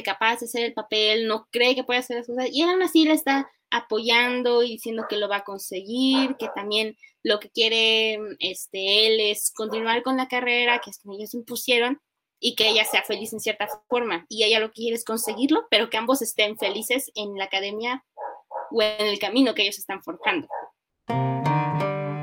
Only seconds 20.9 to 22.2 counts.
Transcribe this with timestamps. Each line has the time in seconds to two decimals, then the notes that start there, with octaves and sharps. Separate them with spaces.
21.10 C3 A#3
21.44 D3 D#3
21.80 D3 G3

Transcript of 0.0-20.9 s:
capaz de hacer el papel, no cree que puede hacer las cosas y aún así le está apoyando y diciendo que lo va a conseguir, que también lo que quiere este, él es continuar con la carrera que ellos impusieron y que ella sea feliz en cierta forma y ella lo que quiere es conseguirlo, pero que ambos estén felices en la academia o en el camino que ellos están forjando.